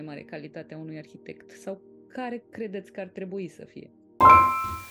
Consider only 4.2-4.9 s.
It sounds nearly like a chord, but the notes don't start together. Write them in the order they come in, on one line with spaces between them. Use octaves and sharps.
C6 E6 D7